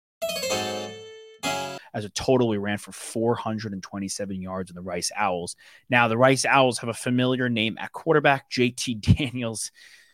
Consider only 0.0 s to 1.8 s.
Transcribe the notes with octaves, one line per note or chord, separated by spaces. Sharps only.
E5
D#5
C#5
C5
G#2 F#3 C4 D#4 A4
C#3 F#3 C#4 E4 G#4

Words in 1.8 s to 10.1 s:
As a total, we ran for 427 yards in the Rice Owls. Now, the Rice Owls have a familiar name at quarterback. JT Daniels